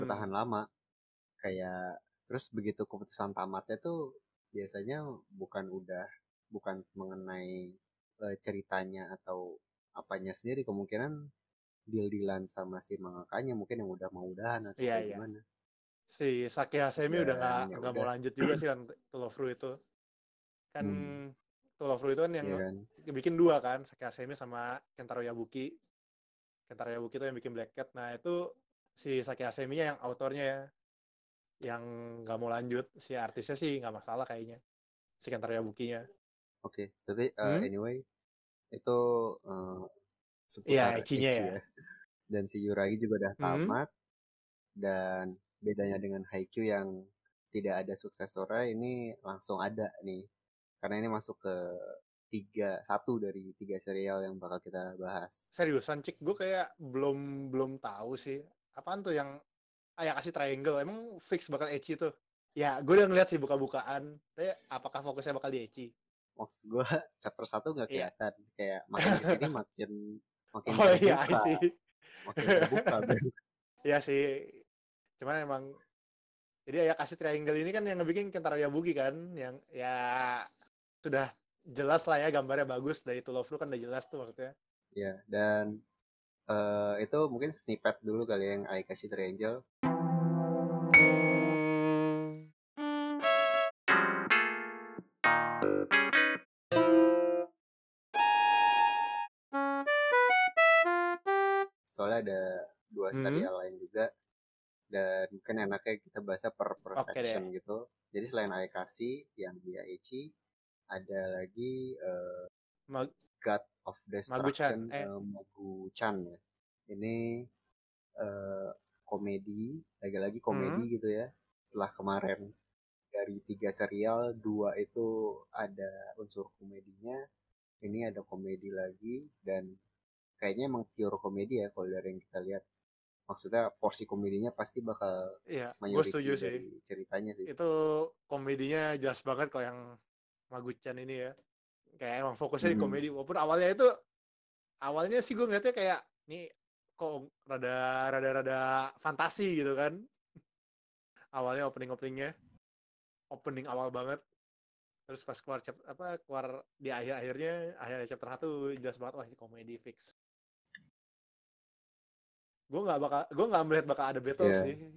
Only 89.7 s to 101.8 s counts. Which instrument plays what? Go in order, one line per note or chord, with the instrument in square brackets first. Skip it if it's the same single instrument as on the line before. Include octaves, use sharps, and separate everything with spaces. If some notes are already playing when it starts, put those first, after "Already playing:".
[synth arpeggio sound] E3 F3 C4
[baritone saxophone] D#3 [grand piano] C#7
[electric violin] D4
C#5 E5
[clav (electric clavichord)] F3 G3 G#3 C4 C#4 F#4
A3 A#3 F4 G#4 A4
A#2 D#3 D#4
G1
G3 C#4 G#4
C#4 D#4 B4
[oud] F3 E4
[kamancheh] G#5 A#5
[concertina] C#4
D5
B4
F#5
E5
F4
G4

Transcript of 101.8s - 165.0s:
Soalnya ada dua Hmm. serial lain juga. Dan mungkin enaknya kita bahasnya per, per Oke section gitu. Jadi selain Aikashi yang dia Aichi, ada lagi eh, Mag- God of Destruction, Magu-chan, eh. Magu-chan ya. Ini eh, komedi, lagi-lagi komedi Hmm. gitu ya. Setelah kemarin dari tiga serial dua itu ada unsur komedinya ini ada komedi lagi dan kayaknya emang pure komedi ya kalau dari yang kita lihat. Maksudnya porsi komedinya pasti bakal iya gue setuju sih. ceritanya sih. Itu komedinya jelas banget kalau yang Maguchan ini ya. Kayak emang fokusnya di Hmm. komedi walaupun awalnya itu awalnya sih gue ngeliatnya kayak nih kok rada rada rada fantasi gitu kan. Awalnya opening openingnya opening awal banget. Terus pas keluar chapter apa keluar di akhir akhirnya akhir chapter satu jelas banget wah ini komedi fix. Gue nggak bakal gue nggak melihat bakal ada battle Iya. sih